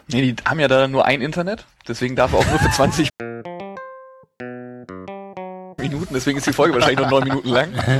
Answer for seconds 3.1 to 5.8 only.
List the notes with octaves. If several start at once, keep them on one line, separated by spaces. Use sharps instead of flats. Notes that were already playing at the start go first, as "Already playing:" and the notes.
A#2
F3
G3
C5
B2
F#2
G3
F#3